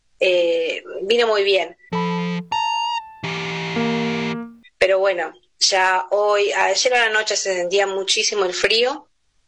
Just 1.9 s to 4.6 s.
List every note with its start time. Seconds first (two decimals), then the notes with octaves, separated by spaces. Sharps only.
1.93 F3 A4 B5
2.52 A5 A#5
3.24 E3 G4
3.76 A#3